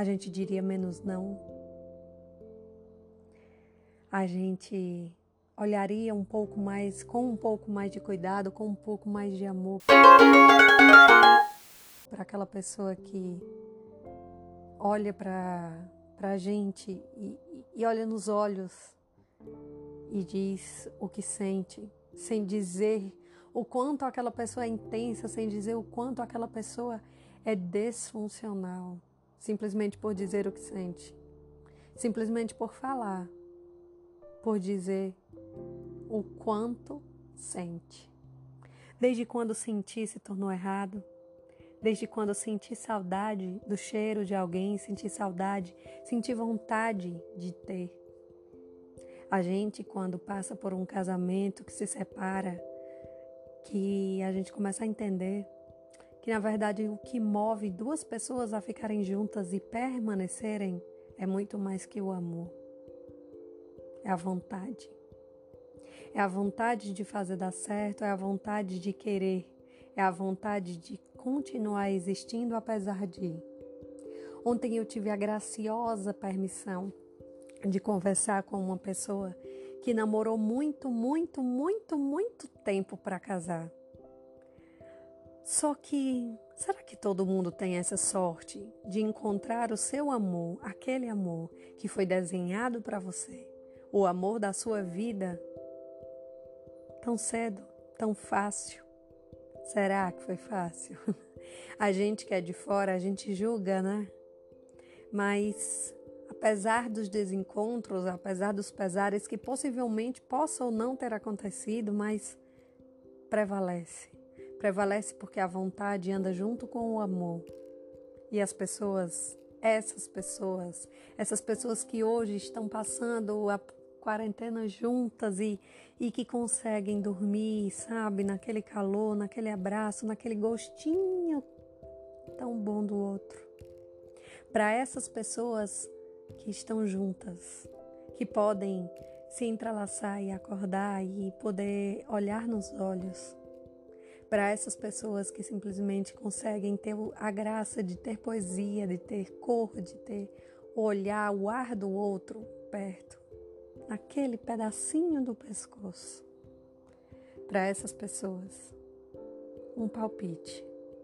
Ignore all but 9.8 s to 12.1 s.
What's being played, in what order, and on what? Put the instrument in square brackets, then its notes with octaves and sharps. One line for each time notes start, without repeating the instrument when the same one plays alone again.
[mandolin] C#4 F4 G#4 C#5
C5
C#4 F4 G#4 A#4
C#5
C#4 G#4 F5
F#5
G#5
C#4 G#4 F#5
D#5
F5
A#3 F4 G#4 F#5
G#5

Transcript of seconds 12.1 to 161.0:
para aquela pessoa que olha para a gente e, e olha nos olhos e diz o que sente, sem dizer o quanto aquela pessoa é intensa, sem dizer o quanto aquela pessoa é desfuncional simplesmente por dizer o que sente, simplesmente por falar, por dizer o quanto sente. Desde quando sentir se tornou errado? Desde quando senti saudade do cheiro de alguém, senti saudade, senti vontade de ter. A gente, quando passa por um casamento que se separa, que a gente começa a entender que na verdade o que move duas pessoas a ficarem juntas e permanecerem é muito mais que o amor. É a vontade. É a vontade de fazer dar certo, é a vontade de querer, é a vontade de continuar existindo apesar de. Ontem eu tive a graciosa permissão de conversar com uma pessoa que namorou muito, muito, muito, muito tempo para casar. Só que será que todo mundo tem essa sorte de encontrar o seu amor, aquele amor que foi desenhado para você, o amor da sua vida, tão cedo, tão fácil? Será que foi fácil? A gente que é de fora, a gente julga, né? Mas apesar dos desencontros, apesar dos pesares que possivelmente possam ou não ter acontecido, mas prevalece Prevalece porque a vontade anda junto com o amor. E as pessoas, essas pessoas, essas pessoas que hoje estão passando a quarentena juntas e, e que conseguem dormir, sabe, naquele calor, naquele abraço, naquele gostinho tão bom do outro. Para essas pessoas que estão juntas, que podem se entrelaçar e acordar e poder olhar nos olhos, para essas pessoas que simplesmente conseguem ter a graça de ter poesia, de ter cor, de ter olhar, o ar do outro perto, naquele pedacinho do pescoço. Para essas pessoas, um palpite